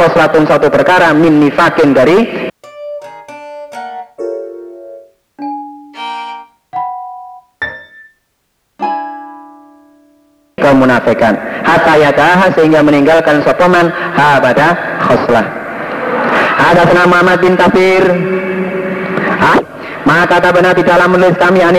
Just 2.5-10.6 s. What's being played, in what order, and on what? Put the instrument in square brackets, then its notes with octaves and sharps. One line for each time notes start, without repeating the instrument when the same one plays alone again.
[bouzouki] D5
D#3 G#4
D4
A3 A#3 F#5
[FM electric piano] F4 G4 A4 A#4 C#5 E5
[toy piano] D4 G#5
[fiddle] A#3 G5
[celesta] F#5 G5 B5
[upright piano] A6
[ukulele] D4 E4 G#5 B5